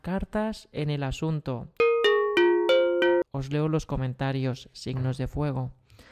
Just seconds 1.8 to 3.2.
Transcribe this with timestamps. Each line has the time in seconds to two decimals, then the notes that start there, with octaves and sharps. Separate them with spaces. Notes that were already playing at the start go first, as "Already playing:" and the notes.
Already playing: A#4
2.04 G#4
2.37 F4
2.69 C5
3.02 F4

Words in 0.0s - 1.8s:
cartas en el asunto.